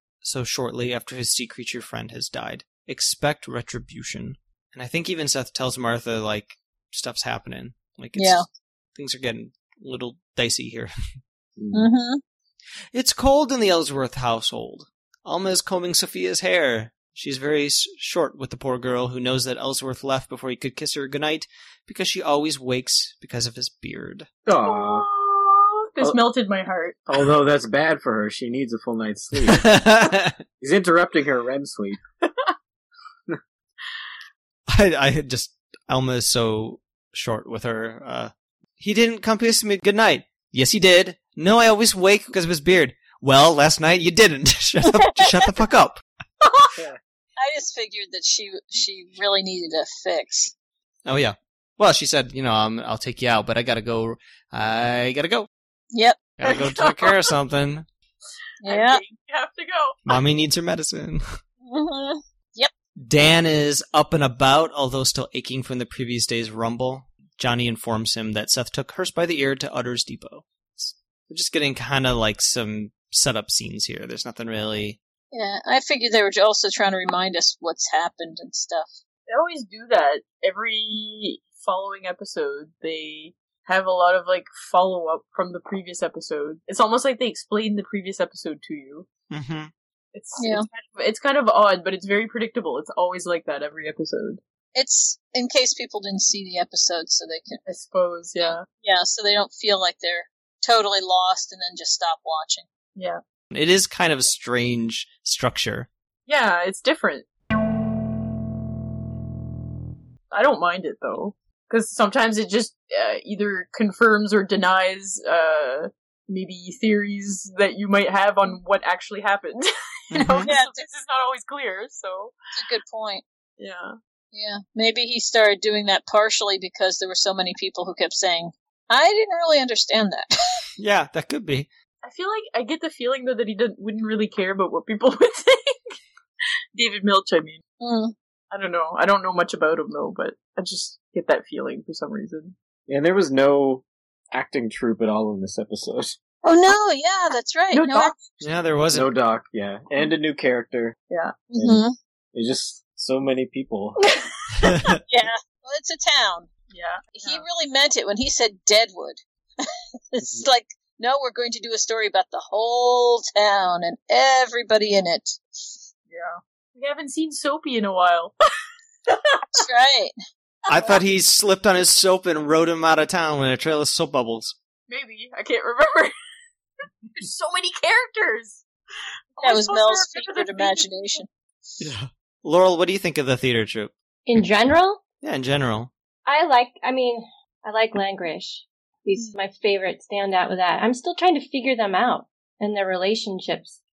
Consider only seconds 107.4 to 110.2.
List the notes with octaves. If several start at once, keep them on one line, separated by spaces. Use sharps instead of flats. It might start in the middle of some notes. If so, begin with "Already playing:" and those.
E1 A3